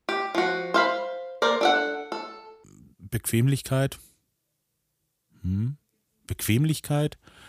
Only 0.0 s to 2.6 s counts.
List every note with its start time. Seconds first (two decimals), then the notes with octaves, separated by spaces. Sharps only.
0.09 G4
0.35 F3 F#4
0.74 C5 F5 B5
1.42 A#3 A#4 C5 D5
1.61 D4 A4 F#5
2.12 A4